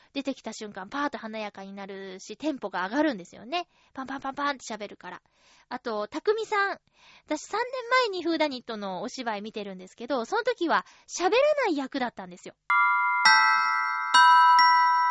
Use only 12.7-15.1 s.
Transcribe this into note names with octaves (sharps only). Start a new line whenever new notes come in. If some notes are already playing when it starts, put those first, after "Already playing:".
Already playing: B5 D6 F6 C7
A5 E6 G6 B6
B5 E6 G6
B6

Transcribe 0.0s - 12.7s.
出てきた瞬間、パーッと華やかになるし、テンポが上がるんですよね。パンパンパンパンって喋るから。あと、たくみさん。私3年前にフーダニットのお芝居見てるんですけど、その時は喋ら ない役だったんですよ。